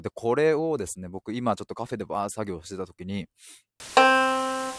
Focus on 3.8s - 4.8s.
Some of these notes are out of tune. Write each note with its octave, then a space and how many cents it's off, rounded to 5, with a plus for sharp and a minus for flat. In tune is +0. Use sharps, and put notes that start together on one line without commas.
C4 +5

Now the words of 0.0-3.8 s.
で、これをですね、僕今ちょっとカフェでバー作業してた時に、